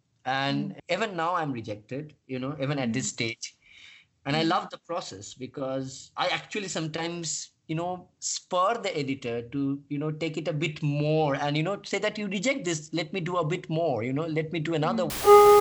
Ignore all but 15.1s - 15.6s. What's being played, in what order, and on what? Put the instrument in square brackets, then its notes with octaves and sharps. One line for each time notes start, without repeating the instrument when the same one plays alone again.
[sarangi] G#4